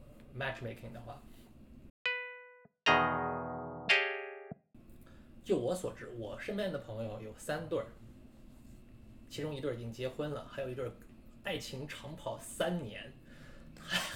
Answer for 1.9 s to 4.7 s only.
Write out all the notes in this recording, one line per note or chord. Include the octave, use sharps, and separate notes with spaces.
B4
E2 B2 D#3 G#4 D#5 A#5
G4 G#4 C#5 D#5 F5 A5